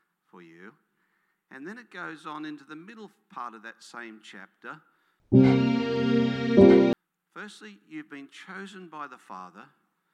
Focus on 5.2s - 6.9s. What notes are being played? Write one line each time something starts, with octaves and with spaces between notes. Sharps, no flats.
C3 G3 A#3 C4 A#4
G3 C4 F4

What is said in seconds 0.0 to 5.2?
for you, and then it goes on into the middle part of that same chapter.